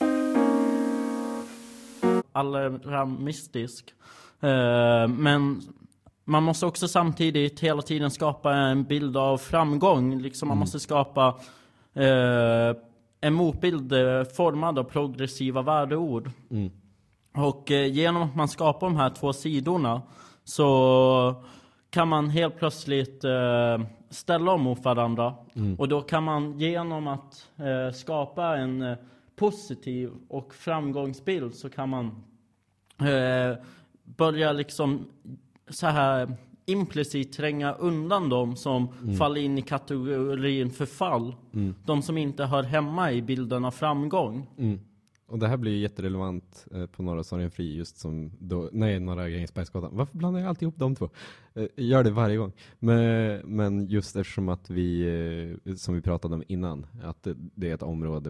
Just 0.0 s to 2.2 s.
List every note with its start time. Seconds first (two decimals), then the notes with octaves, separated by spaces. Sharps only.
0.01 C4 D#4
0.34 A#3 C#4
2.03 F#3 A#3